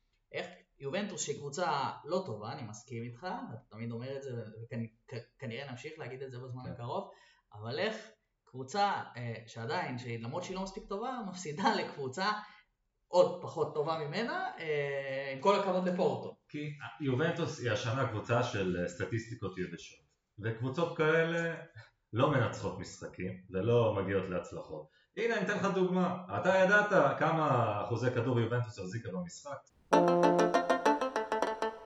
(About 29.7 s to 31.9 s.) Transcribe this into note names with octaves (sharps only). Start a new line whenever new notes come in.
F3 A3 D4
C4
A3 D4
A3 D4
C4 F4
C4 F4
A3 D4
C4
A3
A3
G3
A3
A3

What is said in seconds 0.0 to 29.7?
איך יובנטוס שהיא קבוצה לא טובה, אני מסכים איתך, אתה תמיד אומר את זה, וכנראה נמשיך להגיד את זה בזמן כן. הקרוב, אבל איך קבוצה אה, שעדיין, למרות שהיא לא מספיק טובה, מפסידה לקבוצה עוד פחות טובה ממנה, אה, עם כל הכבוד לפורטו. כי יובנטוס היא השנה קבוצה של אה, סטטיסטיקות יבשות, וקבוצות כאלה לא מנצחות משחקים ולא מגיעות להצלחות. הנה אני אתן לך דוגמה, אתה ידעת כמה אחוזי כדור יובנטוס החזיקה במשחק?